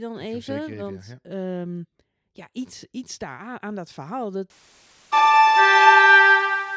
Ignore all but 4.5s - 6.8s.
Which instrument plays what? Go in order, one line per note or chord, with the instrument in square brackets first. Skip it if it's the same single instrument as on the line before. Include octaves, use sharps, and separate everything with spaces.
[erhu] A5 [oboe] D6
[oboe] G4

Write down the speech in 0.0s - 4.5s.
dan even. want ja, ehm, ja, iets, iets daar aan, aan dat verhaal, dat,